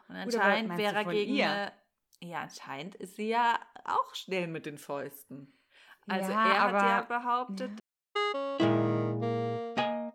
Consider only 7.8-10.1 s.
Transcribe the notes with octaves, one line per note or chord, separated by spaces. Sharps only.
G#4
C#4
A#2 D#3 G#3 E4
A#3
A#3 D#5 G#5